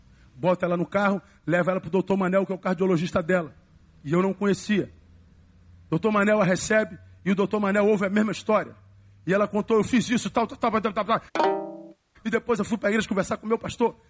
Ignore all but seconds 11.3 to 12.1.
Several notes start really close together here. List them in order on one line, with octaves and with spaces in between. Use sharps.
E3 D#4 G3